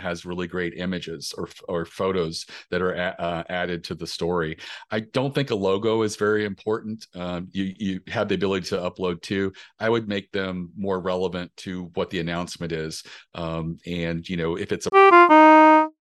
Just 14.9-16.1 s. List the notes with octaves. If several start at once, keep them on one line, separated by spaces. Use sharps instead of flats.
G4
F4
D#4